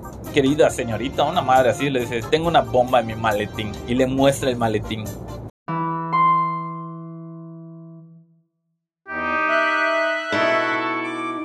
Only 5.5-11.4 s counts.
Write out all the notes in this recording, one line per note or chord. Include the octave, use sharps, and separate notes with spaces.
E3
C6
E2 D#4 G4
E5 F#6
B2 D#4 E4 A4 C#6
D6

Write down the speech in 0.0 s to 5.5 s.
querida señorita, una madre así, le dice, tengo una bomba en mi maletín. Y le muestra el maletín.